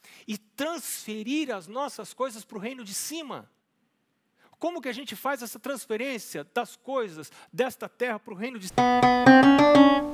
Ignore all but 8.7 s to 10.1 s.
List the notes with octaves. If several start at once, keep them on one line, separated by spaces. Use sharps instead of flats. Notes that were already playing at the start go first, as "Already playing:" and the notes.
B3
B3
C4
C#4
D4
C#4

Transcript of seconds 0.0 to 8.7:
e transferir as nossas coisas para o reino de cima. Como que a gente faz essa transferência das coisas desta terra para o reino de